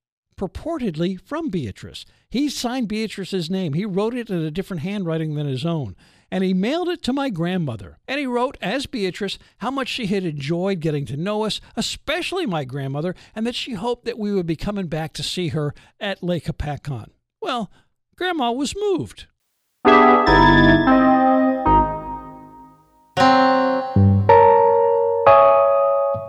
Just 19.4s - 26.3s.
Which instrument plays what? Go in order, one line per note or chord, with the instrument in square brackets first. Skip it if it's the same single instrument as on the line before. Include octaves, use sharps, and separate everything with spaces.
[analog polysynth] B3 D4 G4 G#4 E5
G1 D#4 E4 G#6 A6
C4 D#5
G#1 D#4
[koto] F#3 C4
[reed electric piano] G2
A#4 C#5 A5 A#5
C#5 E5 G#5 C#6 D#6